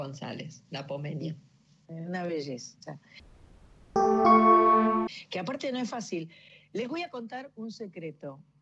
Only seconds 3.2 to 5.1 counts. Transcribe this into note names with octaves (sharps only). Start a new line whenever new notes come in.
A3 G4
F4 C#6